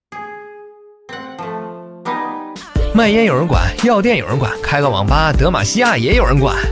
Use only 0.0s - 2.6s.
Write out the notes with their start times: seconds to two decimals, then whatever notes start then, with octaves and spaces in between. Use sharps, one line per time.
0.12 G#4
1.09 C4 F#5
1.38 F3 A3
2.05 G3 B3 D#4 B4 G#5